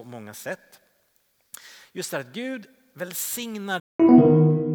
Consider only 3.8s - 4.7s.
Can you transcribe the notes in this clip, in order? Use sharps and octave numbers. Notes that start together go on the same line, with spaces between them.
E4
B3
D#3